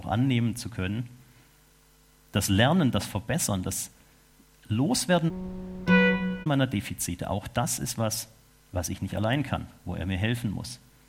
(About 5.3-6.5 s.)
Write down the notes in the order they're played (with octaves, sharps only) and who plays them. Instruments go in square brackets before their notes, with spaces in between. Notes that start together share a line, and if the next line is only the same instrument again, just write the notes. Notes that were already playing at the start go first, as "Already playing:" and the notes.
Already playing: [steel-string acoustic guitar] F#3
[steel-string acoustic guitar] F#3 [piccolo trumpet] B4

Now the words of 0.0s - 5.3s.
auch annehmen zu können. Das Lernen, das Verbessern, das Loswerden